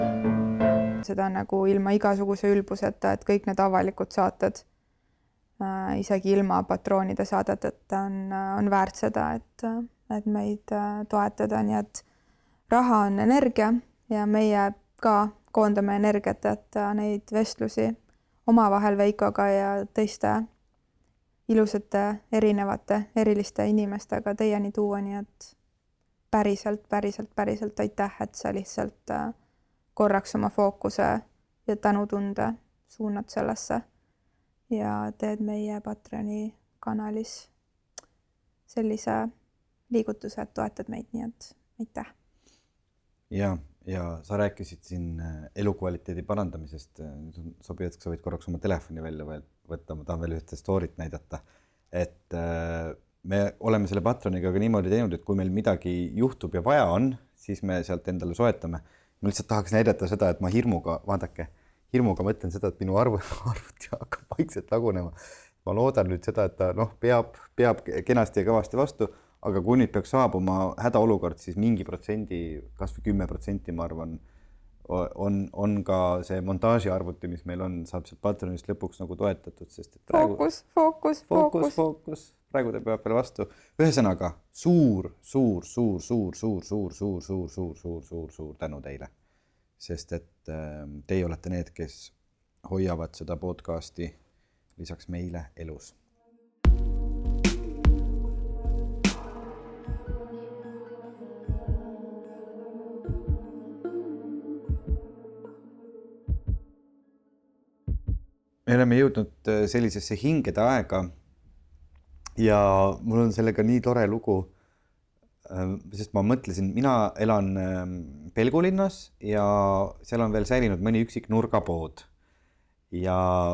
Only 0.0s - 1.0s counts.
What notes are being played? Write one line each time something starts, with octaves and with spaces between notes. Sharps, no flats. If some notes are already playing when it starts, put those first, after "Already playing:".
Already playing: A2 D5 F5
A2
A2 C5 E5